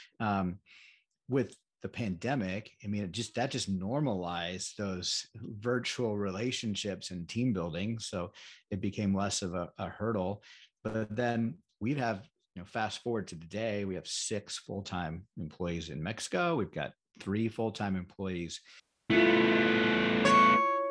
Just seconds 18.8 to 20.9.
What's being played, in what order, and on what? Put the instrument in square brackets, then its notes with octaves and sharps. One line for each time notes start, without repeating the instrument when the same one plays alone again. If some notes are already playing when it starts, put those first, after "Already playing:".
[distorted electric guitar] A3 B3 [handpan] E4 F4
[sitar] C#5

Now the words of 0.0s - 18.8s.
um, with the pandemic i mean it just that just normalized those virtual relationships and team building so it became less of a, a hurdle but then we'd have you know, fast forward to today, we have six full-time employees in Mexico. We've got three full-time employees